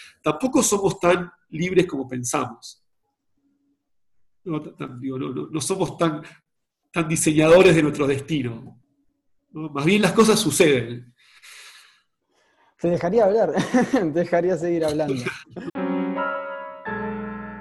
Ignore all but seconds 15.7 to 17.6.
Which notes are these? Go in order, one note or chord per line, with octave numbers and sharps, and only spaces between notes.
F#3 G3 C4 C#4
C#5 D#5 A#5 B5 E6 F6
B1 G#3 A4 A5 G#6 A6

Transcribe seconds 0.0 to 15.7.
tampoco somos tan libres como pensamos. No, no somos tan, tan diseñadores de nuestro destino. Más bien las cosas suceden. Te dejaría hablar, dejaría seguir hablando.